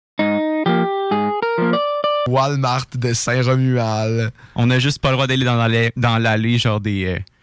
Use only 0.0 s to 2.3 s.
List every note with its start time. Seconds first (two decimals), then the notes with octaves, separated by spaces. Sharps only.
0.19 G#2 D#4
0.66 F3 A#3 G4
1.11 G#2 G#4
1.42 A#4
1.58 F3 A#3
1.73 D5
2.04 D5